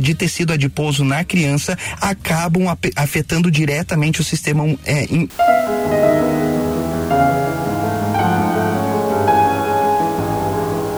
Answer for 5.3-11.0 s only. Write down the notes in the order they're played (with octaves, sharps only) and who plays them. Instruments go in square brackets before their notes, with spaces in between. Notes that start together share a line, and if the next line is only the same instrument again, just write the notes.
[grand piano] F5
B3 E5
G#3
D#2
D#5
D#3 E5
B3
G#3
E2
E3
E2
C#3 F5
E2
E3
G#2
A3
G#2
G5
F3 F#5
G#2
A3
C#4
G#3
G2
E3 G#5
C#4
G#3
G#3
E3
A1
G2
G#3
E3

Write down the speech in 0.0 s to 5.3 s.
de tecido adiposo na criança acabam afetando diretamente o sistema é,